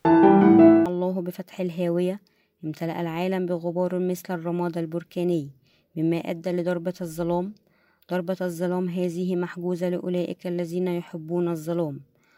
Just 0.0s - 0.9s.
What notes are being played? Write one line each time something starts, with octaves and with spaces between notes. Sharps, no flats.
E3 A5
G3 G5
A2 F#5
E3 E5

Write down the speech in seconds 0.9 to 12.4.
الله بفتح الهاوية امتلأ العالم بغبار مثل الرماد البركاني مما أدى لضربة الظلام. ضربة الظلام هذه محجوزة لأولئك الذين يحبون الظلام.